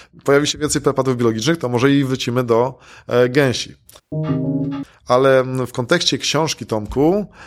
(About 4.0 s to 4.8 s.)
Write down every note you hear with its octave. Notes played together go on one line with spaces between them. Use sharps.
D#3
C3
C#4
C#4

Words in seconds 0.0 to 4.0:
pojawi się więcej preparatów biologicznych, to może i wrócimy do e, gęsi